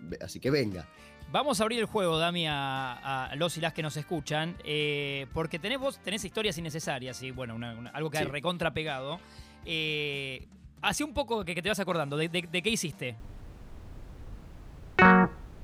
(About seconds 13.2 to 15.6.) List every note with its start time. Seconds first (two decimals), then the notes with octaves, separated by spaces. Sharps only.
14.99 F#4
15.02 F#3
15.05 A#3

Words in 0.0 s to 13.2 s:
así que venga. Vamos a abrir el juego, Dami, a, a los y las que nos escuchan, eh, porque tenés vos tenés historias innecesarias, y bueno, una- una- algo que Sí. hay recontra pegado. Eh, hace un poco que, que te vas acordando, de, de- de qué hiciste?